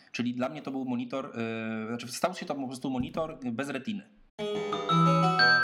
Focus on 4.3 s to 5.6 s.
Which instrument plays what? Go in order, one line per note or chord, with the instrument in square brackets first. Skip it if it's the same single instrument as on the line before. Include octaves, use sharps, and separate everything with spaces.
[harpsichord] G#3
G2
[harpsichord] G2 [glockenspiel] D#6
[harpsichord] E3 [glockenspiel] E6
[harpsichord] C#4
F#4
[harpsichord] B2 [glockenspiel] G6